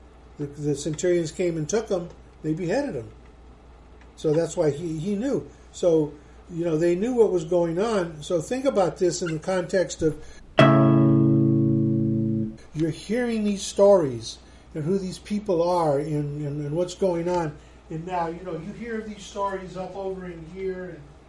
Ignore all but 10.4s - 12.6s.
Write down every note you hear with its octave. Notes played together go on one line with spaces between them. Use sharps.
A2 C#3 E5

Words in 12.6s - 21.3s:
you're hearing these stories and who these people are and, and, and what's going on. And now, you know, you hear these stories up over in here and,